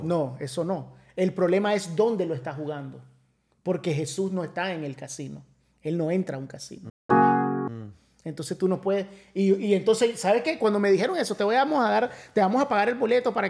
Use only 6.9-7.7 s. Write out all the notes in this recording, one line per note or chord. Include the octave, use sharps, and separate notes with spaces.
C#3 F#3 A#3 F#4 G#4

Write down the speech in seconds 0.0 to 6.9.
No, eso no. El problema es dónde lo está jugando. Porque Jesús no está en el casino. Él no entra a un casino.